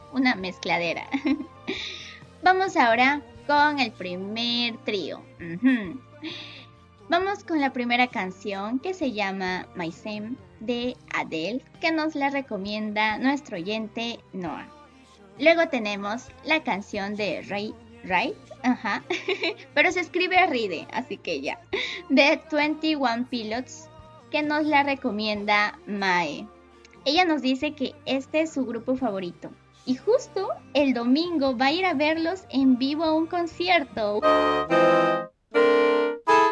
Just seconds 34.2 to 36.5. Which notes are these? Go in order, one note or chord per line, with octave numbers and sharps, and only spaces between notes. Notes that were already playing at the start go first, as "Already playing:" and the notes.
D2 D3 C5 D#5
E3 F3 G#3 C4 C5 D#5
A3 C4 D4 A#4
E4 G#4 A4